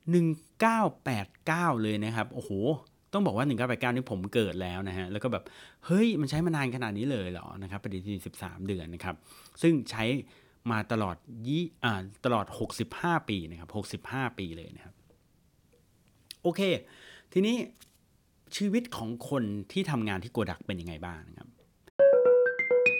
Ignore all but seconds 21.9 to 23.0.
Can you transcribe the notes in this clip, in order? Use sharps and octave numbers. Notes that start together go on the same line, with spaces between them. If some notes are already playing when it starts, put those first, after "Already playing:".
C#5
B4
B4
G6
C7
B4
D#7